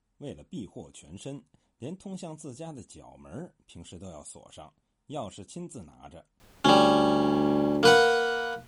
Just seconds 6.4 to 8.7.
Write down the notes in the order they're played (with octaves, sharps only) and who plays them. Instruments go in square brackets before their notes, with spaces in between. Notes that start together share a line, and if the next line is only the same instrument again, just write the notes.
[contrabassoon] D2 [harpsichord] G3 C#4
[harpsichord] A#3 B4 F#5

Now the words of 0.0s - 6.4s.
为了避祸全身，连通向自家的角门平时都要锁上。钥匙亲自拿着，